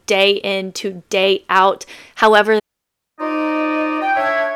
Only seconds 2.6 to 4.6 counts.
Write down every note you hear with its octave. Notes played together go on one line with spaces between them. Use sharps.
D#4 F4 C5 D5 D#5
G5
D4 C#5 E5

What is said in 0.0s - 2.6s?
day in to day out. However,